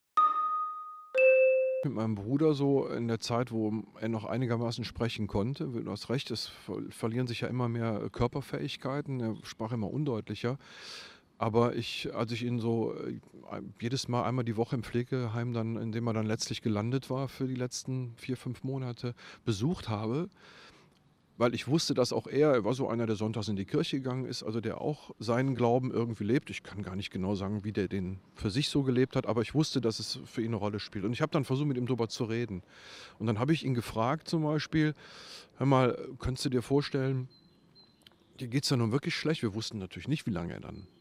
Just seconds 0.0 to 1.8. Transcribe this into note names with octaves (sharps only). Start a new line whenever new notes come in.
D#6
C5 E7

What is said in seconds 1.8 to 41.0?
mit meinem Bruder so in der Zeit, wo er noch einigermaßen sprechen konnte, du hast recht, es verlieren sich ja immer mehr Körperfähigkeiten, er sprach immer undeutlicher, aber ich, als ich ihn so äh, jedes Mal einmal die Woche im Pflegeheim dann, in dem er dann letztlich gelandet war für die letzten vier, fünf Monate, besucht habe, weil ich wusste, dass auch er, er war so einer, der sonntags in die Kirche gegangen ist, also der auch seinen Glauben irgendwie lebt. Ich kann gar nicht genau sagen, wie der den für sich so gelebt hat, aber ich wusste, dass es für ihn eine Rolle spielt. Und ich habe dann versucht, mit ihm darüber zu reden. Und dann habe ich ihn gefragt zum Beispiel, hör mal, könntest du dir vorstellen, dir geht es ja nun wirklich schlecht. Wir wussten natürlich nicht, wie lange er dann